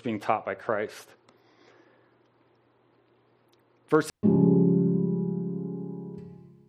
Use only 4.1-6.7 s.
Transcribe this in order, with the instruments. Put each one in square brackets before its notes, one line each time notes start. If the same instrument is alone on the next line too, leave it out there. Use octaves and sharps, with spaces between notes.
[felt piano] C#3 F3 G3 G#3